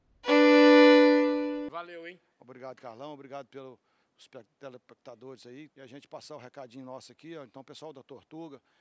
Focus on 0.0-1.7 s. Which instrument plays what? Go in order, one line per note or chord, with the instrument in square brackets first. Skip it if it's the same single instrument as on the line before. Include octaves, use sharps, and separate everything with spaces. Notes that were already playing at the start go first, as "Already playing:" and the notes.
[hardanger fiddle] D4 B4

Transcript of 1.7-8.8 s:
Valeu, hein? Obrigado, Carlão. Obrigado pelos telespectadores aí. E a gente passar o recadinho nosso aqui, ó. Então, pessoal da Tortuga,